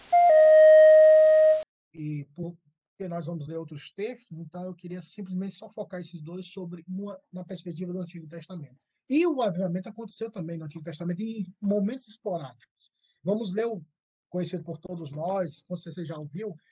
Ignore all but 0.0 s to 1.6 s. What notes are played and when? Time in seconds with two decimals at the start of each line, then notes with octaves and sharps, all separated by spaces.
0.12 F5
0.30 D#5